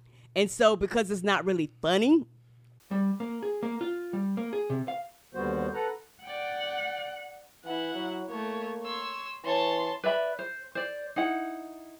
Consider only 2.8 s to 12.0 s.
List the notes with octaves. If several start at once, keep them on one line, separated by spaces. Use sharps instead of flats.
G3
A#3
G#4
A#3
F4
G3
A#3
G#4
C3
F5
D#2 D3 G3 B3 F#4 C5
A4 B4 F#5 A#5
D5 F#5 G5
E3 E4 F#5
F#3
A3 A#3 C#5
C#5 C6 E6
E3 C#5 A5 C6
B4 D5 E5 B5
C5
C5 D5
D#4 E4 F#5